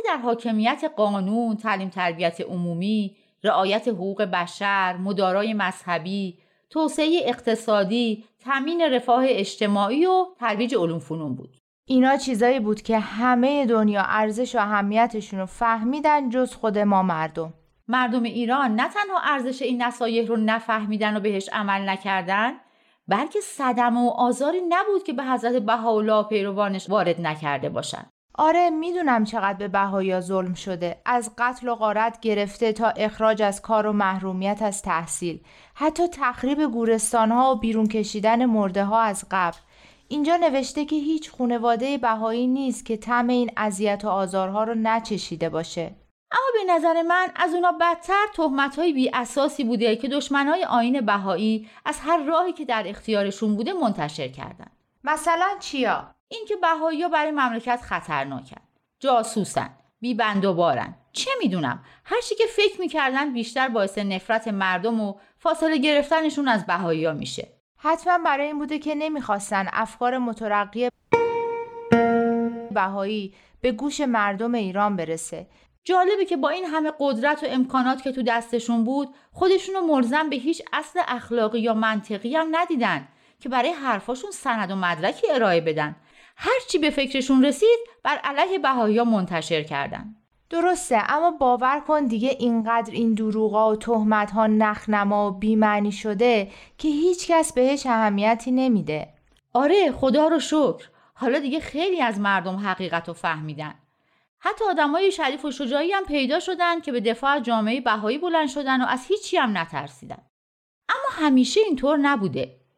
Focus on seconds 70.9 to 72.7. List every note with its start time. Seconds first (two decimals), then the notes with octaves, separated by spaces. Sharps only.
71.13 A#4
71.92 A#3